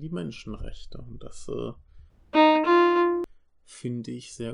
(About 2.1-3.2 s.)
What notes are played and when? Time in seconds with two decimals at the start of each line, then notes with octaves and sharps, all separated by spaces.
2.34 D#4
2.66 F4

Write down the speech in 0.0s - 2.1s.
die Menschenrechte und das äh,